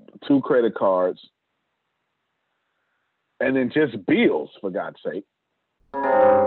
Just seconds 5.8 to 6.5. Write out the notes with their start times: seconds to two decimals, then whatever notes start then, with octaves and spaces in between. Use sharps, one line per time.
5.94 C#3
6.03 C3
6.12 G#2
6.21 G2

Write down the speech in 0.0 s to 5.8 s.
two credit cards, and then just bills for God's sake.